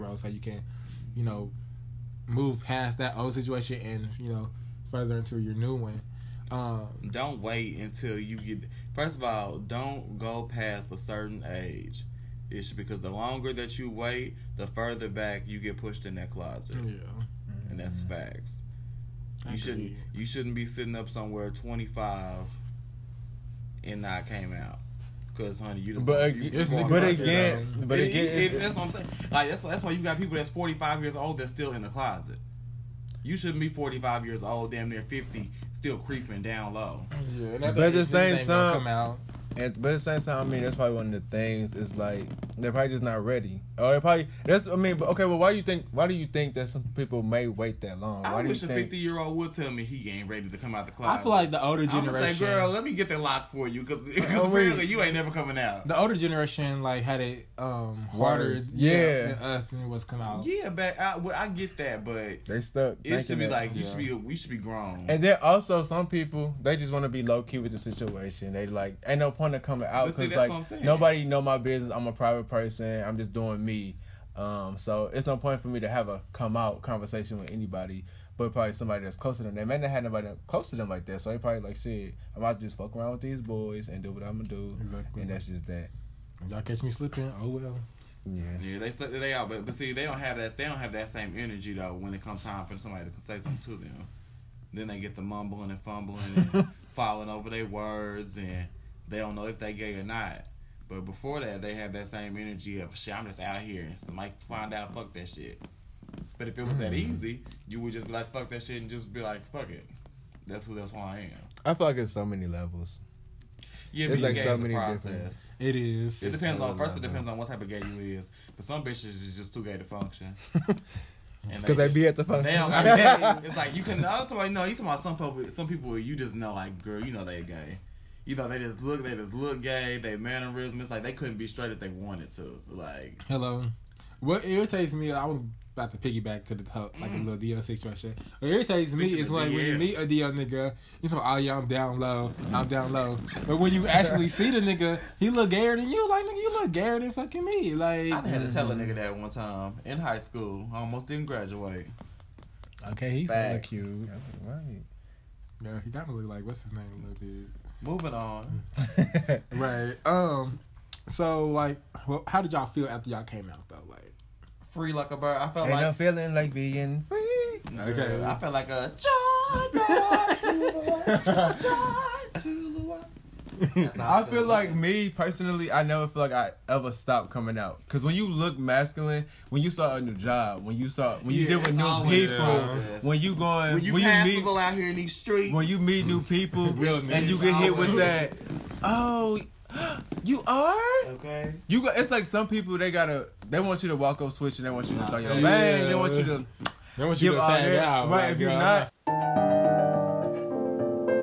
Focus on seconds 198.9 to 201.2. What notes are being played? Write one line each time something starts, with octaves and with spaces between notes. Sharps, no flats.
D#3 A5
F#5
G3 D4 D#5
D#5
D#3 F#5
D5
G3 D4 D5
D#5
A#2 D5
D5
A3 C4
C5
A#2 D5
A3 C5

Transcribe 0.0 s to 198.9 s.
row so you can, you know, move past that old situation and you know further into your new one. Um, Don't wait until you get. First of all, don't go past a certain age. It's because the longer that you wait, the further back you get pushed in that closet, yeah. and that's facts. I You shouldn't. agree. You shouldn't be sitting up somewhere twenty five, and not came out. Cause honey, you just. But you- you going but again, it but It- again, it- it- that's what I'm saying. Like that's that's why you got people that's forty five years old that's still in the closet. You shouldn't be forty five years old, damn near fifty, still creeping down low. Yeah, But at the niggas same time- come out. And but at the same time, I mean, that's probably one of the things. Is like they're probably just not ready, or they probably that's. I mean, but okay, well, why do you think? Why do you think that some people may wait that long? Why I do wish you a fifty year old would tell me he ain't ready to come out the closet. I feel like the older I'm gonna generation. say, girl, let me get that lock for you, because Oh, apparently you ain't never coming out. the older generation like had it um harder yeah, Yeah. than us than what's come out. Yeah, but I, well, I get that, but They stuck. it should be that- like you yeah. should be we should be grown. And then also some people they just want to be low key with the situation. They like ain't no point of coming out because like what I'm nobody know my business. I'm a private person. I'm just doing me. Um, so it's no point for me to have a come out conversation with anybody, but probably somebody that's closer to them. They may not have nobody close to them like that. So they probably like shit. I'm about to just fuck around with these boys and do what I'm gonna do, Exactly. and that's just that. Y'all catch me slipping? Oh well. Yeah. Yeah, they say they are, but but see, they don't have that. They don't have that same energy though when it comes time for somebody to say something to them. Then they get the mumbling and fumbling and falling over their words, and they don't know if they gay or not. But before that, they have that same energy of shit. I'm just out here. Somebody find out, fuck that shit. But if it was that hmm. easy, you would just be like, fuck that shit, and just be like, fuck it. That's who. That's who I am. I feel like it's so many levels. Yeah, it's but like gay so is a many process. different- It is. It depends on first. It depends on what type of gay you is. But some bitches is just too gay to function. Because they just- be at the They function. don't. I mean, it's like you can. I'm talking. No, you talking about some people. Some people you just know, like girl, you know they gay. You know they just look. They just look gay. They mannerism. It's like they couldn't be straight if they wanted to. Like Hello. What irritates me, I was about to piggyback to the top, like a mm. little DL situation. What irritates me is when, when you meet a DL nigga, you know, oh yeah, I'm down low, I'm down low. But when you actually see the nigga, he look gayer than you. Like nigga, you look gayer than fucking me. Like I had to tell a nigga that one time in high school. I almost didn't graduate. okay, he's Facts. cute. Right. Yeah, he kind of look like what's his name a little bit. Moving on. Right. Um. So like, well, how did y'all feel after y'all came out though? Like, Free like a bird. I felt Ain't like no feeling like being free. okay. I felt like a joy, joy to the world, joy to the world. That's how I feel like me personally, I never feel like I ever stopped coming out. Cause when you look masculine, when you start a new job, when you start, when you Yeah, deal with new people, process. when you going, when you when you meet, people out here in these streets. when you meet new people, Real and you get hit with that. Oh, you are. okay. You got. It's like some people they gotta. They want you to walk up switch and they want you to throw your Yeah. bang. They want you to They want you give to all fag out, Right, like, if you're girl, I'm not-